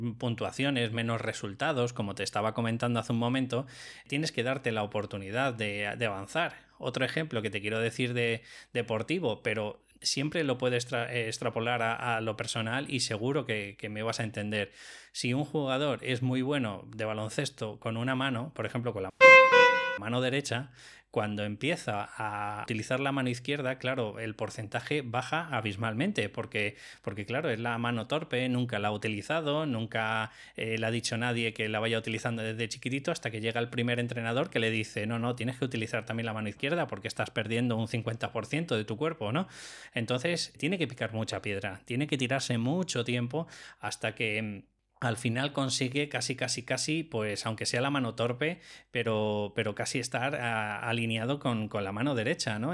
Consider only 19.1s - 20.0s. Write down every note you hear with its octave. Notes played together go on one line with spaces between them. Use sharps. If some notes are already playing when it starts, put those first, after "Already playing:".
C5
B4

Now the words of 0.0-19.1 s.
puntuaciones, menos resultados, como te estaba comentando hace un momento, tienes que darte la oportunidad de, avanzar. Otro ejemplo que te quiero decir de deportivo, pero siempre lo puedes eh, extrapolar a, lo personal y seguro que, me vas a entender. Si un jugador es muy bueno de baloncesto con una mano, por ejemplo con la